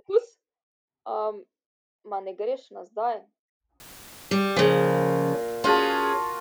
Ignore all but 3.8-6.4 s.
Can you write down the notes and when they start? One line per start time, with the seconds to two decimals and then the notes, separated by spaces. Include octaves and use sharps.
4.31 G3
4.56 A#2 C#3 F3
5.64 C#4 F4 F#4 G#4 A5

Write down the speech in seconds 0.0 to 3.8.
okus, um, ma ne greš nazaj.